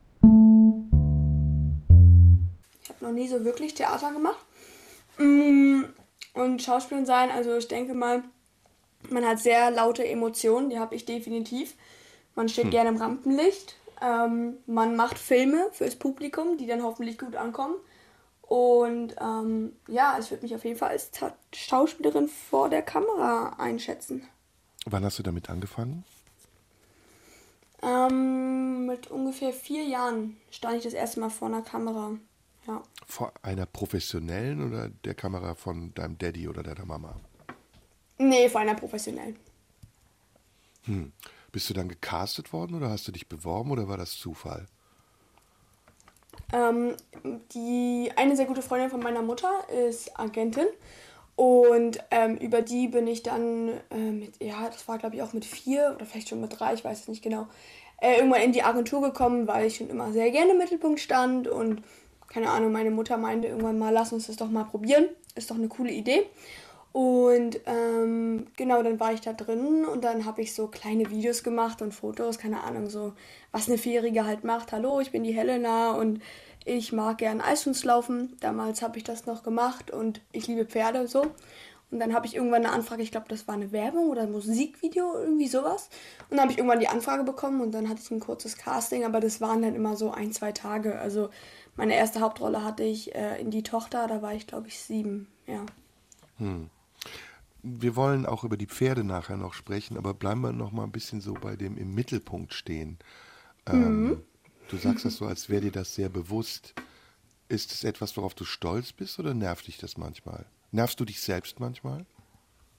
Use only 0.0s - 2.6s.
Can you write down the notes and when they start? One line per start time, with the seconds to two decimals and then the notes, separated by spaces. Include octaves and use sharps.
0.23 A3
0.93 D2
1.90 F2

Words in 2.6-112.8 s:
Ich habe noch nie so wirklich Theater gemacht. Ähm, und Schauspielern sein, also ich denke mal, man hat sehr laute Emotionen, die habe ich definitiv. Man steht hm. gerne im Rampenlicht. Ähm, man macht Filme fürs Publikum, die dann hoffentlich gut ankommen. Und ähm, ja, ich würde mich auf jeden Fall als Ta Schauspielerin vor der Kamera einschätzen. Wann hast du damit angefangen? Ähm, mit ungefähr vier Jahren stand ich das erste Mal vor einer Kamera. Ja. Vor einer professionellen oder der Kamera von deinem Daddy oder deiner Mama? Nee, vor einer professionellen. Hm. Bist du dann gecastet worden oder hast du dich beworben oder war das Zufall? Ähm, die eine sehr gute Freundin von meiner Mutter ist Agentin und ähm, über die bin ich dann äh, mit, ja, das war glaube ich auch mit vier oder vielleicht schon mit drei, ich weiß es nicht genau, äh, irgendwann in die Agentur gekommen, weil ich schon immer sehr gerne im Mittelpunkt stand und keine Ahnung, meine Mutter meinte irgendwann mal, lass uns das doch mal probieren, ist doch eine coole Idee. Und ähm, genau, dann war ich da drin und dann habe ich so kleine Videos gemacht und Fotos, keine Ahnung, so was eine Vierjährige halt macht. Hallo, ich bin die Helena und ich mag gern Eisfußlaufen. Damals habe ich das noch gemacht und ich liebe Pferde so. Und dann habe ich irgendwann eine Anfrage, ich glaube, das war eine Werbung oder ein Musikvideo, irgendwie sowas. Und dann habe ich irgendwann die Anfrage bekommen und dann hatte ich ein kurzes Casting, aber das waren dann immer so ein, zwei Tage. Also meine erste Hauptrolle hatte ich äh, in Die Tochter, da war ich, glaube ich, sieben, ja. Hm. Wir wollen auch über die Pferde nachher noch sprechen, aber bleiben wir noch mal ein bisschen so bei dem im Mittelpunkt stehen. Ähm, mhm. Du sagst das so, als wäre dir das sehr bewusst. Ist es etwas, worauf du stolz bist oder nervt dich das manchmal? Nervst du dich selbst manchmal?